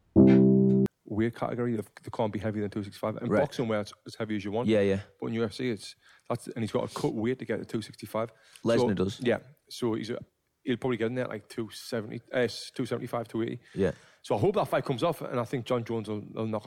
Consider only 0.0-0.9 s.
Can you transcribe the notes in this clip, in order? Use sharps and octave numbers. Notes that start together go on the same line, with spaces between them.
C3 G3 C4 E4